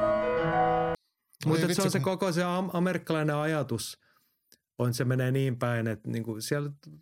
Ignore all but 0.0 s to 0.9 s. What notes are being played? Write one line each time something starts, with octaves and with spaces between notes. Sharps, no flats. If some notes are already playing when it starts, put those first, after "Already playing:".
Already playing: A2 D#5
B4
E3
F#5